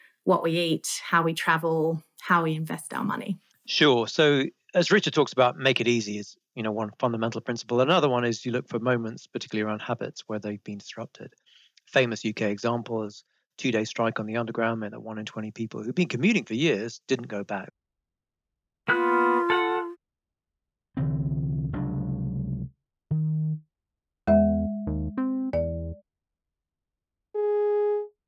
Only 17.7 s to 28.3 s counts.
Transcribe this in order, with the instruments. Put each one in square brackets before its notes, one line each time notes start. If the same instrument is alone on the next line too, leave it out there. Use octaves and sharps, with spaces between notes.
[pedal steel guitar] A#3 B3 F#6 [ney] F4
[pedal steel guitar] A4 F#5
[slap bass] C2 D3 E3 C4
F1 C#2 F#3 D4
D#3
[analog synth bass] E2 [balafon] G#3 E5
[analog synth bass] D#2
C4
[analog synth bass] E2 [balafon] D5
[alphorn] G#4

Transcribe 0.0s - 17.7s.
what we eat, how we travel, how we invest our money? Sure. So as Richard talks about, make it easy is you know one fundamental principle. Another one is you look for moments, particularly around habits, where they've been disrupted. Famous UK example is two-day strike on the underground meant that one in 20 people who've been commuting for years didn't go back.